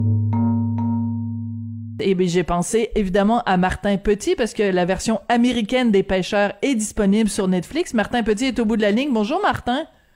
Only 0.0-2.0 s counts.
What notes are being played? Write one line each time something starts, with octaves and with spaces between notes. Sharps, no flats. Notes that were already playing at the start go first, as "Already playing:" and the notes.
Already playing: G#2 A#3
A#3
A#3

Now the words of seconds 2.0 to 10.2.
Et bien j'ai pensé évidemment à Martin Petit parce que la version américaine des pêcheurs est disponible sur Netflix. Martin Petit est au bout de la ligne. Bonjour Martin.